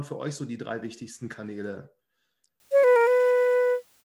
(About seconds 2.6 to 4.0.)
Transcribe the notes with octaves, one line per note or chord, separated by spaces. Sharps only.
C#5
B4
A#4
B4